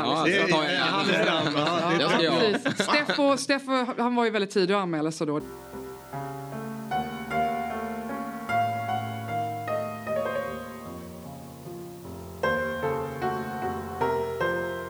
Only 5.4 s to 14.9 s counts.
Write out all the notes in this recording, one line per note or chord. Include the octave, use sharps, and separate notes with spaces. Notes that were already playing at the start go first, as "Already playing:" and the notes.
Already playing: C2 F3
C2
C#3
A3
D#2 F#5
D#2 F5
A3
C#4
A2 F5
A2 F#5
D#3 F5
A3 D#5
D#2 D#5
C#5
C5
C#5
D#2
F2
C#3
F3
F1
D#2 C5
C#3 A4
A3 F#4
F1 F#4
C3 A#4
F3 C5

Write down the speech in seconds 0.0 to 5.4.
Ja, liksom. det tar jag gärna. Jag jag. Steffo, Steffo, han var ju väldigt tidig att anmäla sig då.